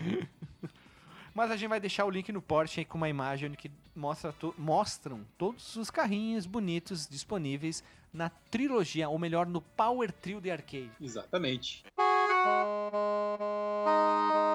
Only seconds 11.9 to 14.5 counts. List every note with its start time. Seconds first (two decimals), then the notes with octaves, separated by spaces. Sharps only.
11.98 F#4 G#4 G#5
12.29 F#4 F#5
12.45 G#3
12.92 G#3
13.39 G#3
13.86 D#4 D#5
14.33 G#3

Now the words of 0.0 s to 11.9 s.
Mas a gente vai deixar o link no Porsche aí com uma imagem que mostra to- mostram todos os carrinhos bonitos disponíveis na trilogia, ou melhor, no Power Trio de arcade. Exatamente.